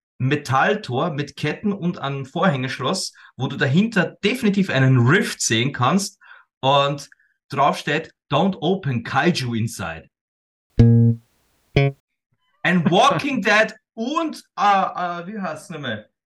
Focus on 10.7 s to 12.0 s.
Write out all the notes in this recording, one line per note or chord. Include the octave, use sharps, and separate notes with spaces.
A#2
C#3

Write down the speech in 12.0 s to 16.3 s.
Ein Walking Dead und, äh, äh, wie heißt es nochmal?